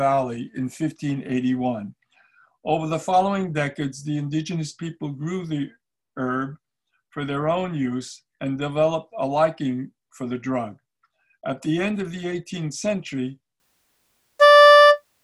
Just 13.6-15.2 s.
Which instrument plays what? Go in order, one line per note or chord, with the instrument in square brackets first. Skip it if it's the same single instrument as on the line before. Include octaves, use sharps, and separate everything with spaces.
[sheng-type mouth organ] D5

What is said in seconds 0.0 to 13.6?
Valley in 1581. Over the following decades, the indigenous people grew the herb for their own use and developed a liking for the drug. At the end of the 18th century,